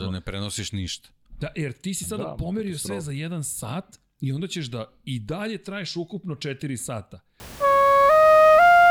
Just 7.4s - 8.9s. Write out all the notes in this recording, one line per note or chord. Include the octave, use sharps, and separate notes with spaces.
C#5
D#5
F5